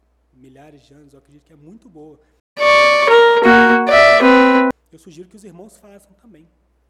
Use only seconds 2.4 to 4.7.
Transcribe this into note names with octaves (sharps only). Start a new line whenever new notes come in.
D5 C#6
A#4
A#3 F#4
D5 E5
C4 B4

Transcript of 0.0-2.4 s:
milhares de anos, eu acredito que é muito boa.